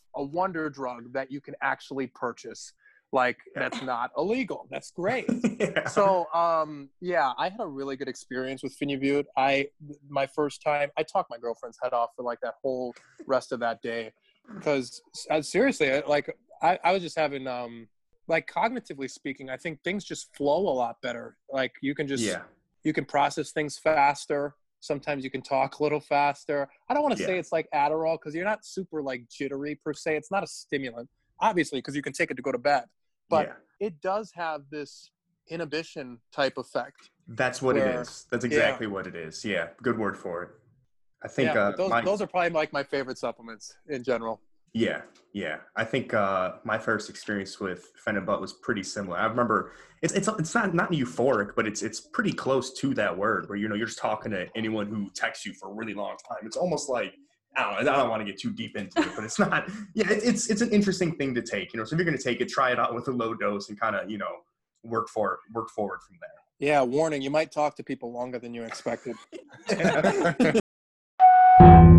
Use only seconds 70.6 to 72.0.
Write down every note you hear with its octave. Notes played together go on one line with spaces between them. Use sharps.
F#5
G1 E2 F3